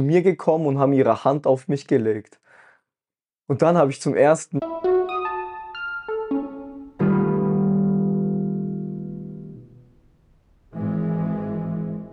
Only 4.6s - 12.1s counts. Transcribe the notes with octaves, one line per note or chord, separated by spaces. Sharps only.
E4
F#4
D#6
A5
F6
A4
C#4
B2 D#3 G3 A3 B3 F4
G#1 E3 G#3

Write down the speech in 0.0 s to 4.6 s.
mir gekommen und haben ihre Hand auf mich gelegt. Und dann habe ich zum ersten